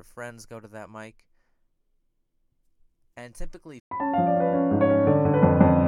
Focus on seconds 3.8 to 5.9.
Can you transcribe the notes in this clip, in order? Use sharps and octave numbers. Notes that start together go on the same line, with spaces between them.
B5
C#4 A5
F3 F5
D5
C#4 B4
C#4
G#2
C#5
C#4
D3 D5
D3
B4
F2
F2